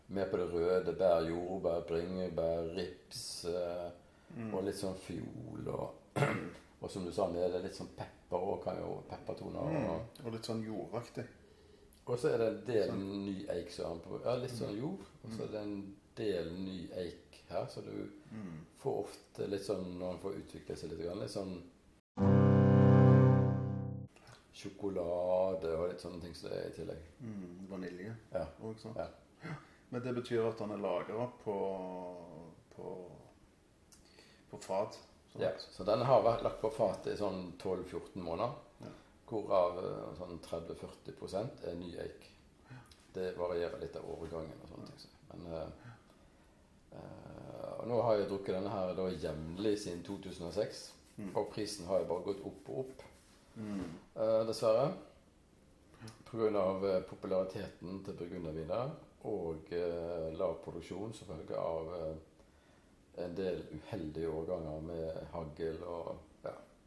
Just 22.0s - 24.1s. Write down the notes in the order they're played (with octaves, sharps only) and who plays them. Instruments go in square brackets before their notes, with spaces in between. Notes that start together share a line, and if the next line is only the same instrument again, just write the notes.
[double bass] G2 C3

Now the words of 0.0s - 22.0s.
Mer på det røde. Bær, jordbær, bringebær, rips eh, og litt sånn fiol. Og, og som du sa, med det litt sånn pepper òg, Peppertoner. Og. Mm. Og, litt sånn jordaktig. og så er det en del ny eik som er på. Ja, litt sånn jord. Og så er det en del ny eik her, så du får ofte litt sånn når den får utvikle seg litt, litt sånn